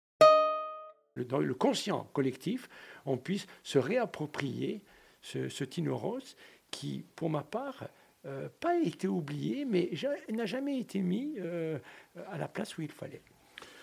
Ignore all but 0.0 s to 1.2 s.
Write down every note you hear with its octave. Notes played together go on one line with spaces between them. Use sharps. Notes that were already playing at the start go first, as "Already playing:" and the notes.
D#5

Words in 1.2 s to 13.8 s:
le, conscient collectif, on puisse se réapproprier ce, Tino Ross qui, pour ma part, euh, pas été oublié, mais n'a jamais été mis euh, à la place où il fallait.